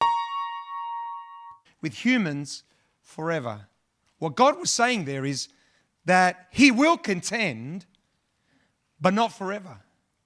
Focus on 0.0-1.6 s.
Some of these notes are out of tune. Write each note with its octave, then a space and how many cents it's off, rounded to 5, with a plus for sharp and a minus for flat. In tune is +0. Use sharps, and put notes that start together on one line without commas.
A#5 +0 C#6 +0